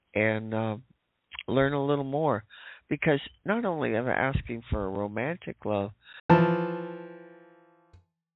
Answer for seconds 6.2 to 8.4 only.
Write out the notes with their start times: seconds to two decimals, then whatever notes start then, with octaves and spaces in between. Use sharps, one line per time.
6.29 E3 F3 A5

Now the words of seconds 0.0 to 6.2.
and uh, learn a little more. Because not only am I asking for a romantic love,